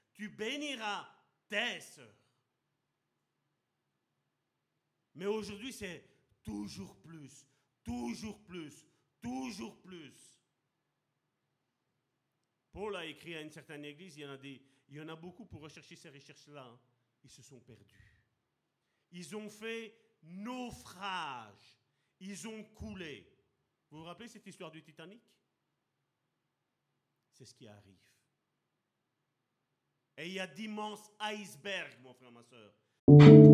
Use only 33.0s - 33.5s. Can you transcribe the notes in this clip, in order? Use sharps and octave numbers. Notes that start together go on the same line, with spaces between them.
D3
A3 D#4